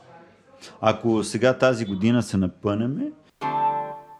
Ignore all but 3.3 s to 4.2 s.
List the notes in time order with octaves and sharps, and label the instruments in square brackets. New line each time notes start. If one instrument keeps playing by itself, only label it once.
[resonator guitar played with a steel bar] D3 F3 G3 A3 C4 D4